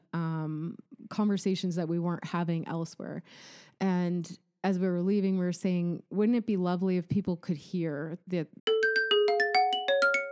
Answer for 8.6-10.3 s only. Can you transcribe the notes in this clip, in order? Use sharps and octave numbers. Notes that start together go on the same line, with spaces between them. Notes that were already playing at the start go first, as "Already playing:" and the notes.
A4
G6
G6
G#4
F5
A6
F#5
F#7
C#5
F6
C#7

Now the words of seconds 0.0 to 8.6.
um, conversations that we weren't having elsewhere. And as we were leaving, we were saying, wouldn't it be lovely if people could hear that